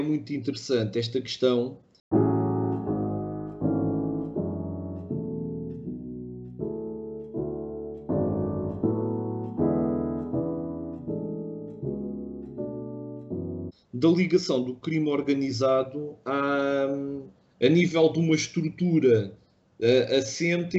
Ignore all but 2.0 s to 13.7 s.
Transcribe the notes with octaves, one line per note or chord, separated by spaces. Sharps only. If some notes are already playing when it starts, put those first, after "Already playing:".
A1 A2 F#3 C#4 G#4
G#1 G#2 G#3
G#1 G#2 E3 A3 C#4
F#2 E3 G#3 D4 F#4
E1 E2 C#3 F#3 A3
B1 B2 F#3
D2 D3 A3 E4 G#4
D2 D3 A3 E4
G#1 F#2 D3 G#3 D4
A2 F#3 B3 F#4 A4
E2 D3 G#3 B3 E4
E2 C#3 E3 B3 D4
A1 A2 G#3 D4 A4
C#2 C#3 G#3 B3 F#4
B2 A3 D4 F#4
F#2 E3 B3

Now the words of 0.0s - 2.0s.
é muito interessante esta questão